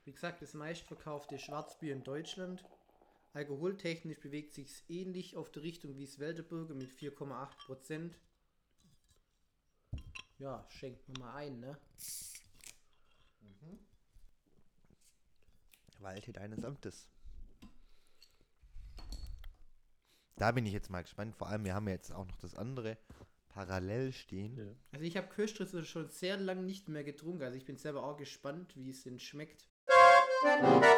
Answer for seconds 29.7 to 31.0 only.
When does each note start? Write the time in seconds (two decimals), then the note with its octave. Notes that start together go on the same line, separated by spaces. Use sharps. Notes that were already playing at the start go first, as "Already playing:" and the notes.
29.90 C5 C#5 F5
30.29 C5
30.44 C4 D4 D5
30.60 E2 A#2 C#3 G3 B3 C4
30.82 A#4 D5 E5 F#5 A#5 B5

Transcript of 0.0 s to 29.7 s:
Wie gesagt, das meistverkaufte Schwarzbier in Deutschland. Alkoholtechnisch bewegt sich ähnlich auf der Richtung wie das Welterburger mit 4,8%. Ja, schenkt mir mal ein, ne? Walte deines Amtes. Da bin ich jetzt mal gespannt. Vor allem, wir haben ja jetzt auch noch das andere parallel stehen. Ja. Also ich habe Köstritze schon sehr lange nicht mehr getrunken. Also ich bin selber auch gespannt, wie es denn schmeckt.